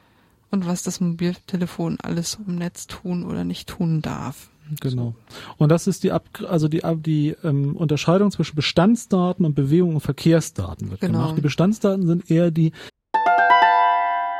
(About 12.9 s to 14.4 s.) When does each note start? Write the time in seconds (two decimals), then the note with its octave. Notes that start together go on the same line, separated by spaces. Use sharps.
13.14 A5
13.26 F5
13.38 G5
13.50 B5
13.62 A5